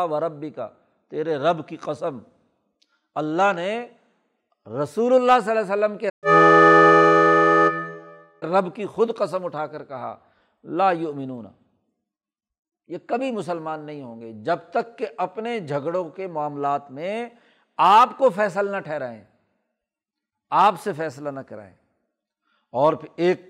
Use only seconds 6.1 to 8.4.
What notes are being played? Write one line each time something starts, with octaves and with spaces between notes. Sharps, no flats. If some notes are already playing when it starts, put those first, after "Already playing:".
E3 G#4 D5